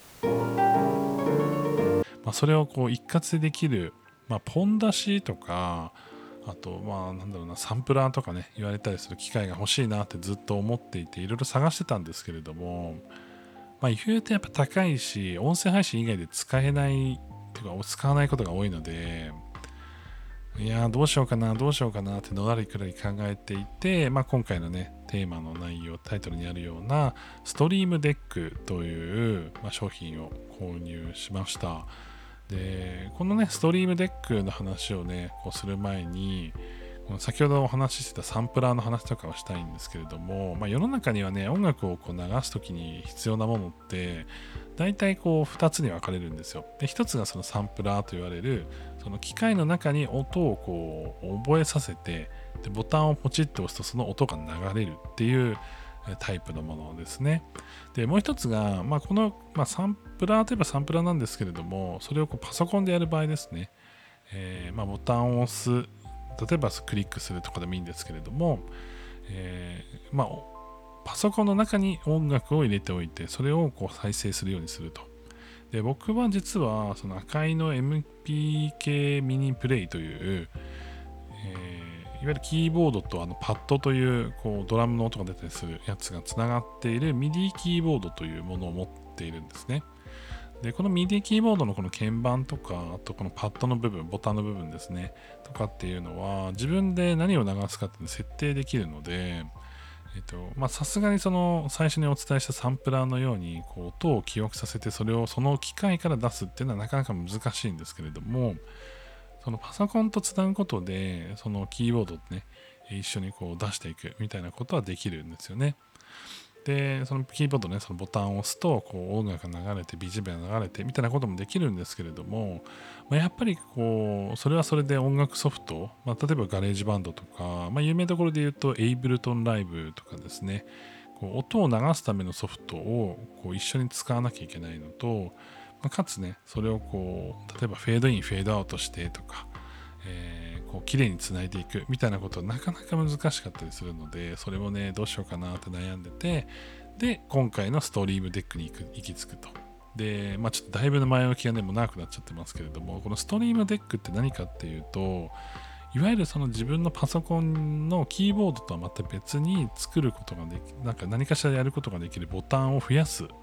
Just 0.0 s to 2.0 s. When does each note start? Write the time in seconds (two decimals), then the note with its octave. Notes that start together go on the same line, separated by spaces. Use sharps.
0.23 A#2 G3 C#4 F4 A#4
0.40 A#4
0.58 G4
0.74 C#3 G3 C#4 E4 A#4
1.18 C#5
1.26 D3 F3 A3 D4 A#4
1.39 C#5
1.52 C#5
1.65 A#4
1.77 G2 F3 A#3 D4 F4 A#4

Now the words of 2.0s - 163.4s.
まあ、それをこう一括でできる、まあ、ポン出しとかあとまあなんだろうなサンプラーとかね言われたりする機会が欲しいなってずっと思っていていろいろ探してたんですけれどもまあ言うとやっぱ高いし音声配信以外で使えないとか使わないことが多いのでいやーどうしようかなどうしようかなってのらりくらり考えていて、まあ、今回のねテーマの内容タイトルにあるようなストリームデックという、まあ、商品を購入しました。でこのねストリームデックの話をねこうする前にこの先ほどお話ししてたサンプラーの話とかをしたいんですけれども、まあ、世の中にはね音楽をこう流す時に必要なものって 大体こう2つに分かれるんですよ。で1つがそのサンプラーと言われる その機械の中に音をこう覚えさせてでボタンをポチッと押すとその音が流れるっていうタイプのものですね。でもう一つが、まあ、この、まあ、サンプラーといえばサンプラーなんですけれどもそれをこうパソコンでやる場合ですね、えーまあ、ボタンを押す例えばクリックするとかでもいいんですけれども、えーまあ、パソコンの中に音楽を入れておいてそれをこう再生するようにすると。で僕は実はその赤いの MPK ミニプレイという、いわゆるキーボードとあのパッドというこうドラムの音が出たりするやつがつながっている MIDI キーボードというものを持っているんですね。でこの MIDI キーボードのこの鍵盤とかあとこのパッドの部分ボタンの部分ですね とかっていうのは自分で何を流すかっていうのを設定できるのでえっとまさすがにその最初にお伝えしたサンプラーのようにこう音を記憶させてそれをその機械から出すっていうのはなかなか難しいんですけれどもそのパソコンとつなぐことでそのキーボードをね一緒にこう出していくみたいなことはできるんですよね。で、そのキーボードね、そのボタンを押すと、こう音楽が流れて、BGM が流れてみたいなこともできるんですけれども、まあ、やっぱりこう、それはそれで音楽ソフト、まあ、例えば GarageBand とか、まあ、有名どころで言うと、 Ableton Live とかですね、こう音を流すためのソフトをこう一緒に使わなきゃいけないのと、まかつね、それをこう、例えばフェードイン、フェードアウトしてとか、えーこう綺麗につないでいくみたいなことはなかなか難しかったりするのでそれもねどうしようかなって悩んでてで今回のストリームデックに行く行き着くと。でまあちょっとだいぶの前置きがねもう長くなっちゃってますけれどもこのストリームデックって何かっていうといわゆるその自分のパソコンのキーボードとはまた別に作ることができなんか何かしらやることができるボタンを増やす